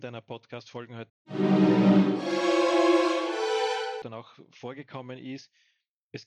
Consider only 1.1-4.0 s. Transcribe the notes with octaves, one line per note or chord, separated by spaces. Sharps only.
B2 D3 F#3 G3 D#4
E4 F4 C5 C#5 G#5 C#6
A4 B4 G5 F#6